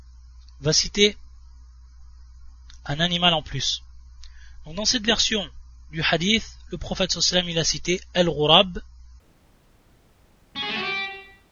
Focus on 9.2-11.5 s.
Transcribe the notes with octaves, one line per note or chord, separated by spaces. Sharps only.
C#4
G#4
A3
F#4
G4